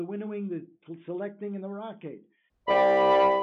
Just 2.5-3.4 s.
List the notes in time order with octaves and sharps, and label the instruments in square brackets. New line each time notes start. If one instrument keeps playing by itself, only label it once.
[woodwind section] C2 G3 D5 B5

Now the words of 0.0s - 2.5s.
the winnowing, the selecting, and the maraked.